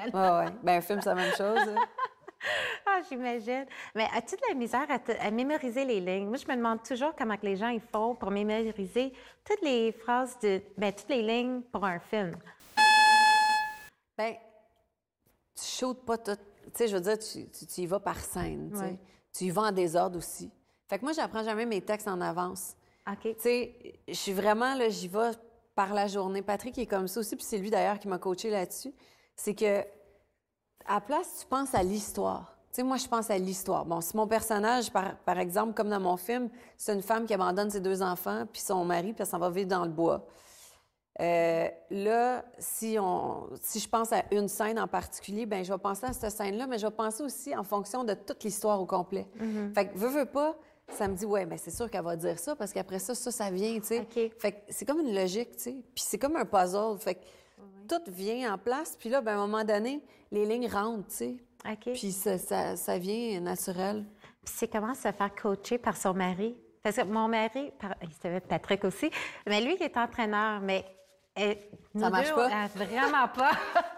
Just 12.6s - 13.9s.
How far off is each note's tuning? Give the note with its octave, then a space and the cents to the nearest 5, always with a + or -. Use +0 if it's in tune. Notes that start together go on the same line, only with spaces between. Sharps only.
A5 -40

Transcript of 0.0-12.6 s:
Ouais. Ben, un film, c'est la même chose. là. Ah, j'imagine. Mais as-tu de la misère à, te- à mémoriser les lignes? Moi, je me demande toujours comment que les gens ils font pour mémoriser toutes les phrases de, ben, toutes les lignes pour un film.